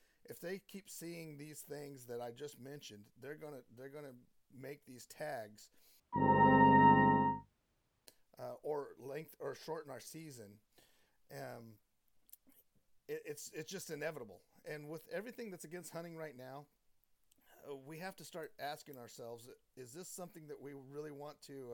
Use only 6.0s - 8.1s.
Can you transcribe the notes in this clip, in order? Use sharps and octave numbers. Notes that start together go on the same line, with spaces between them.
G1 G#3 C4 A#5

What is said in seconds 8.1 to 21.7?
uh, or length or shorten our season. Um, it, it's it's just inevitable. And with everything that's against hunting right now, uh, we have to start asking ourselves: Is this something that we really want to